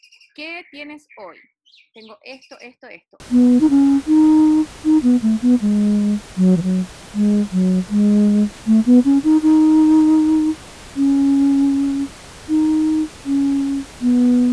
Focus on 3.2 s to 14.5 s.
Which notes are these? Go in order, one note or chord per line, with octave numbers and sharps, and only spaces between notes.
B3
D#4
C#4
D#4
D#4
B3
A3
B3
G#3
F#3
E3
F#3
G#3
F#3
G#3
A3
B3
C#4
D#4
D#4
C#4
D#4
C#4
B3